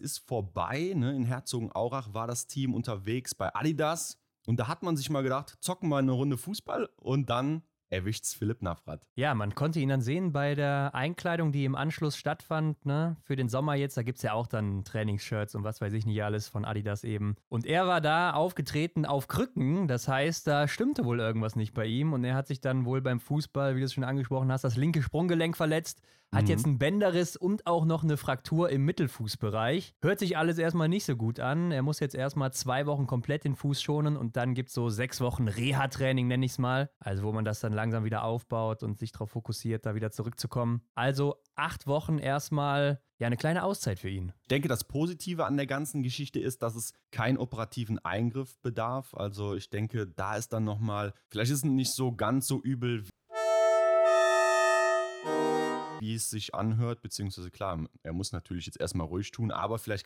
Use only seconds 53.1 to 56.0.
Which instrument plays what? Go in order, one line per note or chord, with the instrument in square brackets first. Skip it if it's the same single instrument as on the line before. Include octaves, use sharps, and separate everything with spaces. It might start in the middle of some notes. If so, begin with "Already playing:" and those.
[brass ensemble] F#4 E5 [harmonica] A4
[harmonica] D#5 A5
[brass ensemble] D#3 B3 G4 [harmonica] D#4 A#4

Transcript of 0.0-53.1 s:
ist vorbei. Ne? In Herzogenaurach war das Team unterwegs bei Adidas. Und da hat man sich mal gedacht, zocken wir eine Runde Fußball und dann erwischt's Philipp Navrat. Ja, man konnte ihn dann sehen bei der Einkleidung, die im Anschluss stattfand, ne? Für den Sommer jetzt, da gibt's ja auch dann Trainingsshirts und was weiß ich nicht alles von Adidas eben. Und er war da aufgetreten auf Krücken, das heißt, da stimmte wohl irgendwas nicht bei ihm und er hat sich dann wohl beim Fußball, wie du es schon angesprochen hast, das linke Sprunggelenk verletzt, hat mhm. jetzt einen Bänderriss und auch noch eine Fraktur im Mittelfußbereich. Hört sich alles erstmal nicht so gut an. Er muss jetzt erstmal zwei Wochen komplett den Fuß schonen und dann gibt's so sechs Wochen Reha-Training, nenne ich es mal. Also wo man das dann langsam wieder aufbaut und sich darauf fokussiert, da wieder zurückzukommen. Also acht Wochen erstmal ja, eine kleine Auszeit für ihn. Ich denke, das Positive an der ganzen Geschichte ist, dass es keinen operativen Eingriff bedarf. Also ich denke, da ist dann nochmal, vielleicht ist es nicht so ganz so übel,